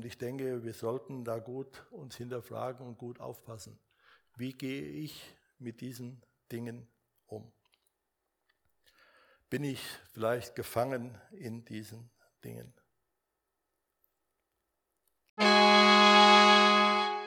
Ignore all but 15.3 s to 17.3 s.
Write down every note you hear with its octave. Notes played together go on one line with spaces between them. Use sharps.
G#3 F#4 G#4 G#5